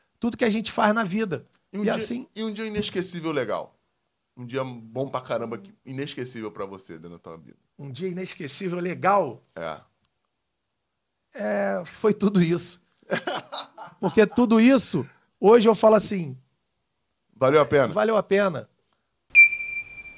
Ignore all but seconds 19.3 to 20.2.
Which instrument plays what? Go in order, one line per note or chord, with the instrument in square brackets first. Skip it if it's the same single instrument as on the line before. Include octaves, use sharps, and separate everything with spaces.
[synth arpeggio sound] D7